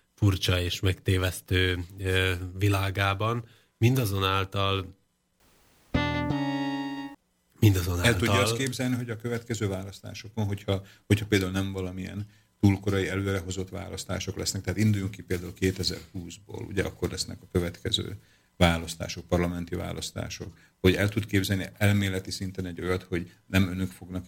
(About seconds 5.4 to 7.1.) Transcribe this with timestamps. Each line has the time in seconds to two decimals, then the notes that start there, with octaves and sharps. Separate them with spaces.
5.94 E2 B2 B3 D4
6.30 C#3 C#4 A#5